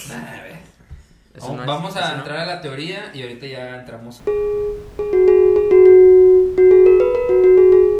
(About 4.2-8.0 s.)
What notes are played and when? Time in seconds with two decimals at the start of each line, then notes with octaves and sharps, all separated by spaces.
4.27 G#4
4.99 G#4
5.13 F#4
5.28 G#4
5.56 G#4
5.71 F#4
5.86 F#4
6.58 F#4
6.71 G#4
6.86 A#4
7.00 B4
7.15 A#4
7.29 F#4
7.44 F#4
7.58 G#4
7.72 G#4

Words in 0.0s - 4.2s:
Ah, Vamos, no es- vamos a eso no- entrar a la teoría y ahorita ya entramos